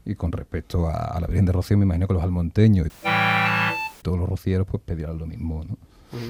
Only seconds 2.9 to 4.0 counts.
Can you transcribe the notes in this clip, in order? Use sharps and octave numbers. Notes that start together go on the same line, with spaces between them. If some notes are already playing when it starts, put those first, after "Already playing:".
A2 E3 G3 G5
A5